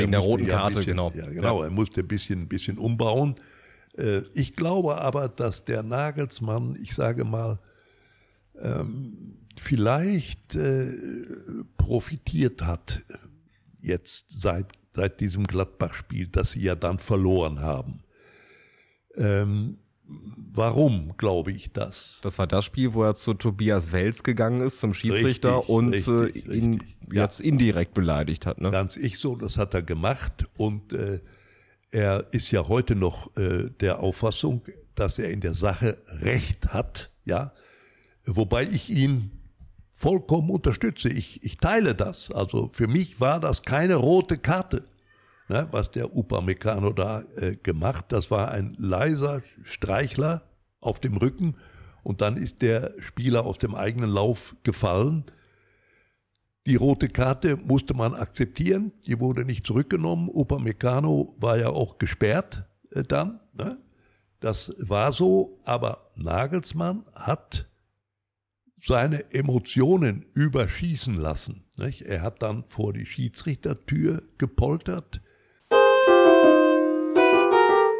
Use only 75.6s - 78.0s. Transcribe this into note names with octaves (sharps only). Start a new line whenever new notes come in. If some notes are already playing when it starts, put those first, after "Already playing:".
G#4 A#4 C5
F4 G4
E4 F#4
D#4 F4
E4 F#4 B4
F4 G4
F#4 G#4 A#4
G4 A4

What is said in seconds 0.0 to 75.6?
Wegen der musste roten ja Karte, bisschen, genau. Ja, genau. Er musste ein bisschen, ein bisschen umbauen. Äh, ich glaube aber, dass der Nagelsmann, ich sage mal, ähm, vielleicht äh, profitiert hat jetzt seit, seit diesem Gladbach-Spiel, dass sie ja dann verloren haben. Ähm, warum glaube ich das? Das war das Spiel, wo er zu Tobias Wels gegangen ist, zum Schiedsrichter Richtig, und richtig, äh, ihn richtig. Ja. jetzt indirekt beleidigt hat. Ne? Ganz ich so, das hat er gemacht und äh, er ist ja heute noch äh, der Auffassung, dass er in der Sache Recht hat, ja, wobei ich ihn vollkommen unterstütze. Ich, ich teile das. Also für mich war das keine rote Karte, ne, was der Upamecano da äh, gemacht. Das war ein leiser Streichler auf dem Rücken und dann ist der Spieler aus dem eigenen Lauf gefallen. Die rote Karte musste man akzeptieren, die wurde nicht zurückgenommen. Upamecano war ja auch gesperrt äh, dann. Ne? Das war so, aber Nagelsmann hat seine Emotionen überschießen lassen. Nicht? Er hat dann vor die Schiedsrichtertür gepoltert,